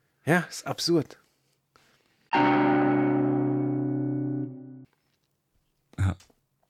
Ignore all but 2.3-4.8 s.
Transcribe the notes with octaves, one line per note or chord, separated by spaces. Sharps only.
C3 D4 F#4 G5 A#5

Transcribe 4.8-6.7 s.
Ja.